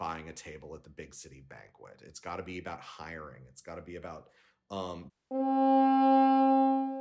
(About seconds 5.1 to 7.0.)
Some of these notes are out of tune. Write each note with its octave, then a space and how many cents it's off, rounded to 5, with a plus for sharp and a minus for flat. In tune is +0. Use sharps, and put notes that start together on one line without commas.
C4 +40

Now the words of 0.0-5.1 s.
buying a table at the big city banquet. It's got to be about hiring. It's got to be about um,